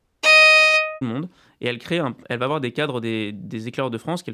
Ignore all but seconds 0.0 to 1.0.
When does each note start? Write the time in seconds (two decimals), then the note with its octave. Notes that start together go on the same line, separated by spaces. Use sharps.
0.23 D#5